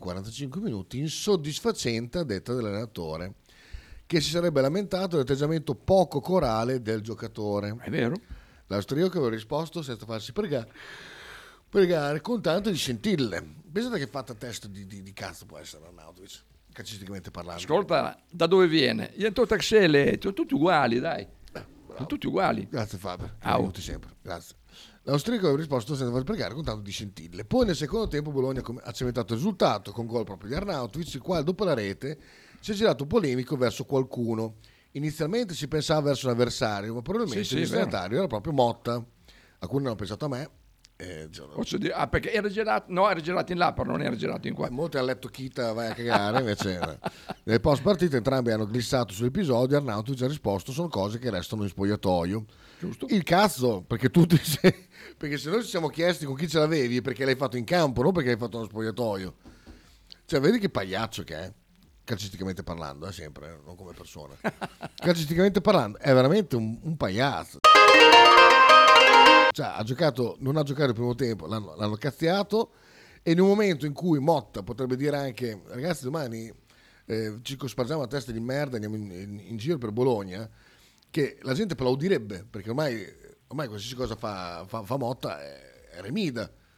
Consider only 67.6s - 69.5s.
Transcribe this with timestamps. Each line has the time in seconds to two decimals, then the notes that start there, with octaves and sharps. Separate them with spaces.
67.64 D#5
67.75 G#4 C5
67.88 C5
67.94 D#4
68.00 A#4
68.12 F4 A#4
68.25 D#5
68.31 A#3
68.37 C5
68.50 C4 C5
68.69 C4 D#5
68.88 C4 C5
68.96 A#4
69.00 C5
69.07 G#4
69.13 A#4
69.26 D#4 C5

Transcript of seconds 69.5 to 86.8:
Cioè, ha giocato, non ha giocato il primo tempo, l'hanno, l'hanno cazziato e in un momento in cui Motta potrebbe dire anche, ragazzi, domani eh, ci spargiamo la testa di merda, andiamo in, in- in giro per Bologna, che la gente applaudirebbe, perché ormai, ormai qualsiasi cosa fa, fa- fa Motta è, è remida,